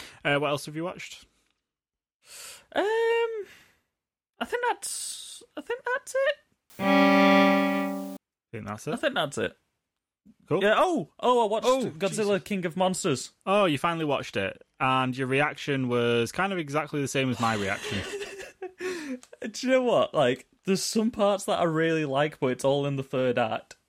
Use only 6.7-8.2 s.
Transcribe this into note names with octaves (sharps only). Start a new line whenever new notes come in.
G3 C#4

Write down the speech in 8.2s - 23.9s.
Think that's it. I think that's it. Cool. Yeah. Oh, oh, I watched Oh, Godzilla King of Monsters. Oh, you finally watched it, and your reaction was kind of exactly the same as my reaction. Do you know what? Like, there's some parts that I really like, but it's all in the third act,